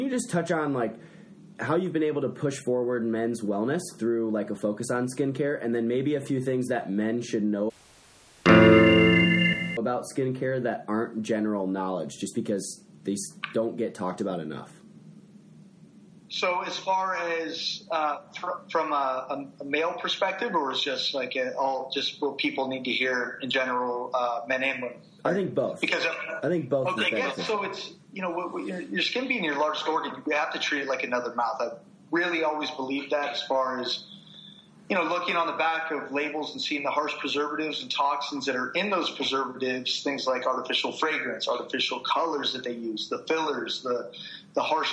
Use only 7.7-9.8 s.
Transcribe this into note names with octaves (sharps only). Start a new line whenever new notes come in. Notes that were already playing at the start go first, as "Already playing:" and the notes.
F2 A2 F3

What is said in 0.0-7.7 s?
you just touch on like how you've been able to push forward men's wellness through like a focus on skincare and then maybe a few things that men should know